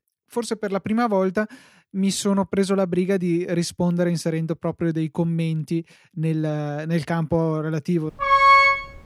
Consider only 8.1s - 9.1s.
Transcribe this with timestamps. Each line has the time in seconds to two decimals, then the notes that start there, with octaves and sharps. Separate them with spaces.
8.20 C#5 C#6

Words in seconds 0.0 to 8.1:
forse per la prima volta mi sono preso la briga di rispondere inserendo proprio dei commenti nel, nel campo relativo,